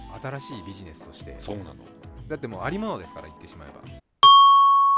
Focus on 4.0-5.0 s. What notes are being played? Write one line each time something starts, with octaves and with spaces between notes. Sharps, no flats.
C#6